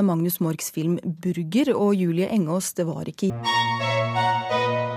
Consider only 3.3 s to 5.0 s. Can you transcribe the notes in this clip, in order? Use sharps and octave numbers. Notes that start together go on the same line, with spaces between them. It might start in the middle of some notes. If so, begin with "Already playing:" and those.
Already playing: A#2
A#5 C#6
A#2 C#5 E5
F#5 A#5
A#2 B4 D#5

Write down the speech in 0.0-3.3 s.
Magnus Morks film 'Burger' og Julie Engås 'Det var ikke